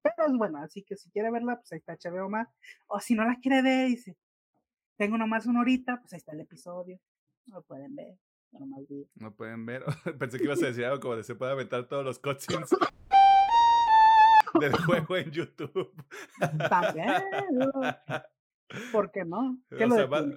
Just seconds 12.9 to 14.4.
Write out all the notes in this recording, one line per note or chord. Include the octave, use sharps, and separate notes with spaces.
G5
A#5
A5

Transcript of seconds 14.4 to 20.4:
del juego en YouTube. También. ¿Por qué no?